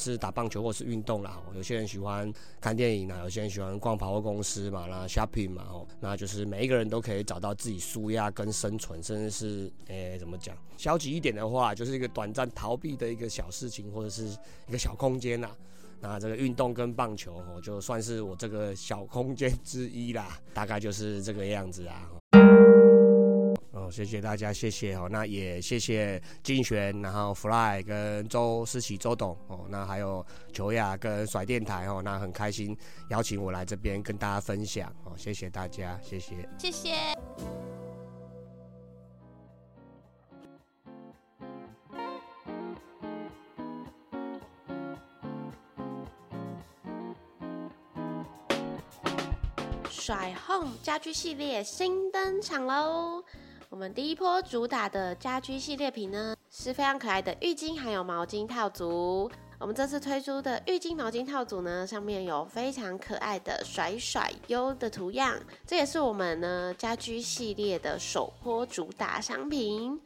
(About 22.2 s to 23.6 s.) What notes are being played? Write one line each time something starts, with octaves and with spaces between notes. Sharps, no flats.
G3 G#3 A#4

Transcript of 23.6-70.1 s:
哦，谢谢大家，谢谢哦。那也谢谢金璇，然后 Fly 跟周思齐周董哦，那还有球雅跟。的甩电台哦，那很开心邀请我来这边跟大家分享哦，谢谢大家，谢谢，谢谢。甩 Home 家居系列新登场喽！我们第一波主打的家居系列品呢，是非常可爱的浴巾还有毛巾套组。我们这次推出的浴巾毛巾套组呢，上面有非常可爱的甩甩优的图样，这也是我们呢家居系列的首波主打商品。